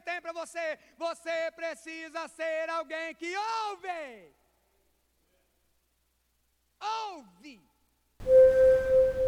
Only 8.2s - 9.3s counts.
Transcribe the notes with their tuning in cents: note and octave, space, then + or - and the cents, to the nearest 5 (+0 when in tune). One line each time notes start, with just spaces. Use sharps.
C5 -10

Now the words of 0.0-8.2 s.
tem para você. Você precisa ser alguém que ouve. Ouve.